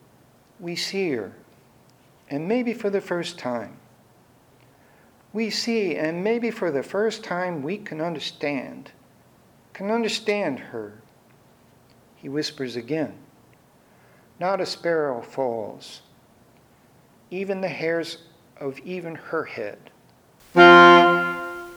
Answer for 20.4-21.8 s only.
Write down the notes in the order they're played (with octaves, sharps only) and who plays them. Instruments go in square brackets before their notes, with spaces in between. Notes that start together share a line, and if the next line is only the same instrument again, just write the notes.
[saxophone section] F3 C4 F4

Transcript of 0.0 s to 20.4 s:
we see her and maybe for the first time we see, and maybe for the first time we can understand, can understand her. He whispers again, Not a sparrow falls, even the hairs of even her head